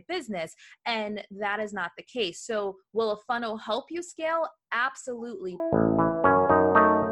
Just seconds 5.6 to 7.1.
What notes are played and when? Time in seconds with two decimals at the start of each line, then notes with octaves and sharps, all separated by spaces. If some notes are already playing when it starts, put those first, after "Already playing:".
Already playing: E4
5.73 A1
5.99 E3
6.24 F#2 C#4
6.49 F#2 D#4
6.75 A3 D#4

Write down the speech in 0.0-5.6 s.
business. And that is not the case. So, will a funnel help you scale? Absolutely,